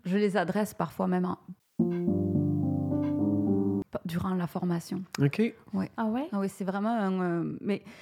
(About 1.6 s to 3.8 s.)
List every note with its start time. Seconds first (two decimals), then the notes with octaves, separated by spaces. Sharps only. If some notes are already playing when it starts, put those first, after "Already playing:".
1.79 F3
2.07 G2
2.35 D3
2.63 C4
2.91 D4
3.19 G#2
3.47 G3